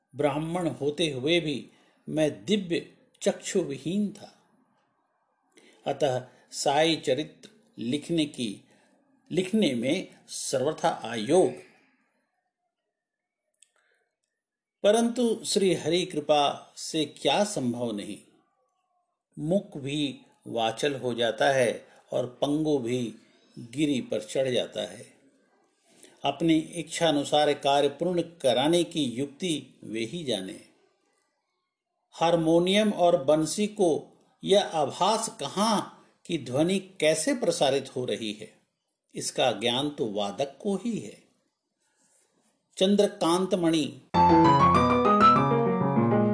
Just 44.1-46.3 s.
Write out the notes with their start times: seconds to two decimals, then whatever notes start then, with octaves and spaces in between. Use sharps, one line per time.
44.14 F2 A5
44.29 E3 A5
44.44 C#3 B5
44.59 F2 C#6
44.74 B2 D6
44.90 B3 D6
45.05 G#3 D#6
45.20 B2 E6
45.36 C#3 D6
45.51 A#3
45.66 F#3
45.81 C#3
45.96 A#2
46.11 G#3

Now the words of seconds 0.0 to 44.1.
ब्राह्मण होते हुए भी मैं दिव्य चक्षु विहीन था। अतः साई चरित्र लिखने की, लिखने में सर्वथा आयोग। परंतु श्री हरि कृपा से क्या संभव नहीं? मुख भी वाचल हो जाता है। और पंगु भी गिरी पर चढ़ जाता है। अपनी इच्छा अनुसार कार्य पूर्ण कराने की युक्ति वे ही जाने। हारमोनियम और बंसी को यह आभास कहाँ की ध्वनि कैसे प्रसारित हो रही है, इसका ज्ञान तो वादक को ही है। चंद्रकांत मणि